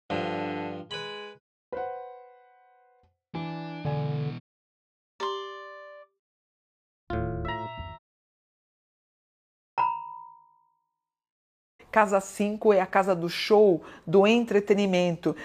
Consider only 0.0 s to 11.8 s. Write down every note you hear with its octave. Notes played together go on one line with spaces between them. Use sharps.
G2 D3 F3
G#3 B4 B5
B4 C5 F#5
E3 D4
B2 D3 E3 D5 G#5
G4 D5 A#5 C6
D1 D#2 A2 F4
A#2 E5 A#5
G#1 F2
A#5 B5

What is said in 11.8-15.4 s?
Casa 5 é a casa do show, do entretenimento.